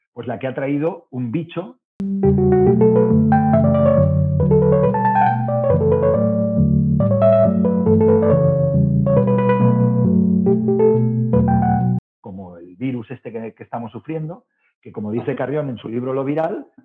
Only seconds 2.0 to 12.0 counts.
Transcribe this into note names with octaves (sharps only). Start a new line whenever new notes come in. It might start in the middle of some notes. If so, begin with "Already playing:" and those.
Already playing: G3
E2 C#3 G3 G4
F#4
F#4
B2 F#3 A3 G4
A4
B4
F#2 D3 A3
G5
F#2 C#3 E3 A3 E5
D5
D5
C#5
F#2 D3 F#3
E2 D3 F#3 B4
A4
B4
C#5
B2 G3 B4
A5
A5
G5
F#5
B2 A3 G5
D5
C#5
F#2 C#3 E3 A3 B4
A4
B4
C#5
A2 F#3 A3 D5
E2 D3 F#3 A3
A2 G3 D5
C#5
E5
E5
G2 F#3 A3 D5
B4
G2 E3 A3 A4
A4
B4
D5
F#2 C#3 E3 C#5
E2 C#3 E3 G3
C#5
B2 G3 B4
B4
B4
B4
B2 F#3 A3
G2 F#3 A3
B2 A3 G4
G4
A4
B2 A3
E2 B2 F#3 A3 B4
G5
F#5
B2 F#3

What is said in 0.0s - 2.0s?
Pues la que ha traído un bicho,